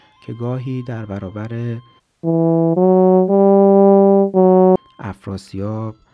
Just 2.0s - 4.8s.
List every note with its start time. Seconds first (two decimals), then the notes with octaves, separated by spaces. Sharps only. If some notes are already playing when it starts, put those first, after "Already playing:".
2.24 E3
2.76 F#3
3.29 G3
4.34 F#3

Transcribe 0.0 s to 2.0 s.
که گاهی در برابر